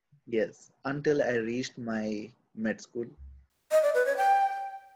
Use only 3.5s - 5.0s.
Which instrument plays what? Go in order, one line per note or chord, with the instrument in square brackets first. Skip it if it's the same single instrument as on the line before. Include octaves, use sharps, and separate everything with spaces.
[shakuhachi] D#5
D5
B4
C#5
G5